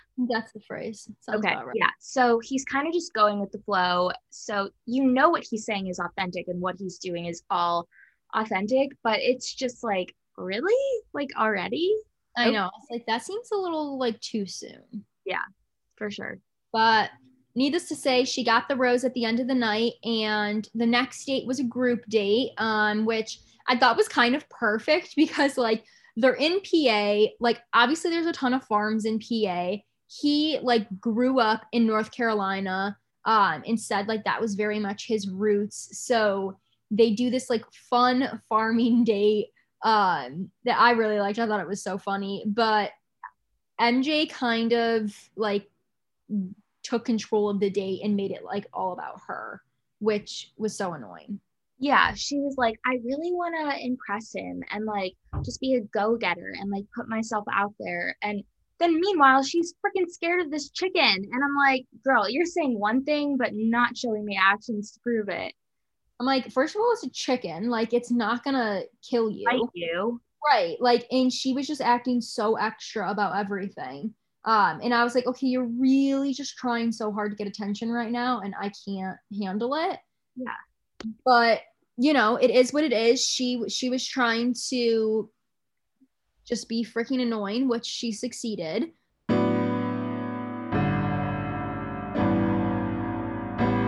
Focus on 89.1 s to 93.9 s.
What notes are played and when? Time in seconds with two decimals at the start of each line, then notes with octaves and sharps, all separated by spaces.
89.29 A2 F#3 B3 D4
90.72 A1 G2 D3
92.15 A1 G2 E3 B3 D4
93.58 A1 A2 G3 B3